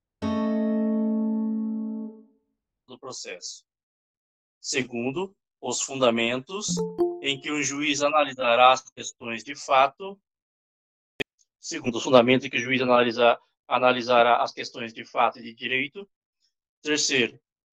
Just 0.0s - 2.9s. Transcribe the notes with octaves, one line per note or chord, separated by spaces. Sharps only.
A3 C#4 A4 D#5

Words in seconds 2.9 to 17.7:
do processo. Segundo, os fundamentos, em que o juiz analisará as questões de fato. Segundo, os fundamentos em que o juiz analisar, analisará as questões de fato e de direito. Terceiro,